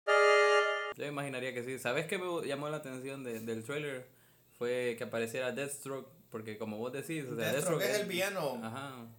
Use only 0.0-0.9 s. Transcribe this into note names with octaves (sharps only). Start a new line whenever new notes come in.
G#4 D5 D#5 F6